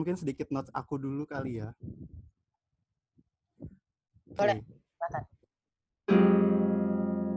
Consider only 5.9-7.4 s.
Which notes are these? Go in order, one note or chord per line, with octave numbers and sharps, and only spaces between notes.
F2 F#3 G#3 D#4 G4 G#4